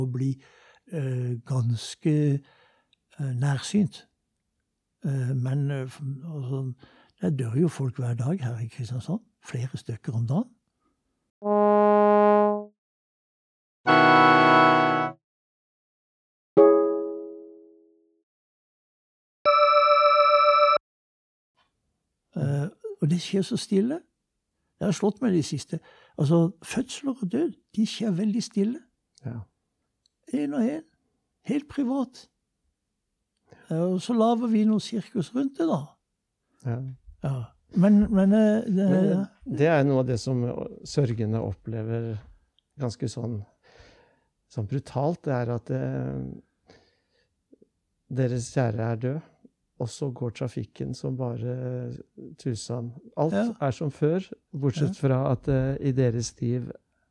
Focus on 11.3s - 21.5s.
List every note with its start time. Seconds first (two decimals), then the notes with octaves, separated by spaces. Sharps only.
11.45 G#3
13.87 B2 D#3 E4 C#5 E5 F#5
16.57 E4 G#4 C#5
19.46 D5 E6